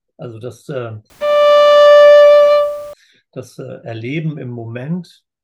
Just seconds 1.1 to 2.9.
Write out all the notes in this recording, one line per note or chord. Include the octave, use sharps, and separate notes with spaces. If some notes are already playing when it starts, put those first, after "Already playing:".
D5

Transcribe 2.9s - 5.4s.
das Erleben im Moment